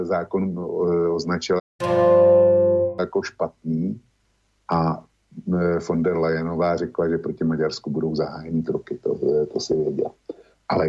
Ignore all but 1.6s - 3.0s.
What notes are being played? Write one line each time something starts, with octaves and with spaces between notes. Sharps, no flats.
G2 F3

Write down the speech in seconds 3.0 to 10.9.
jako špatný a e, von der Leyenová řekla, že proti Maďarsku budou zahájeny kroky, to, to si věděl. Ale